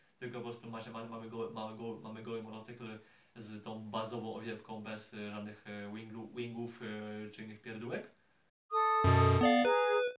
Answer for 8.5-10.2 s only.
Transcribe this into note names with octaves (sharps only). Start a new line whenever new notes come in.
A4 D#6
F#2 B2
B3 D5 F5
G#4 B4 A#5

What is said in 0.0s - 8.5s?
tylko po prostu macie, mamy, goły, mamy, goły, mamy goły motocykl z tą bazową owiewką, bez e, żadnych e, wingu, wingów e, czy innych pierdółek.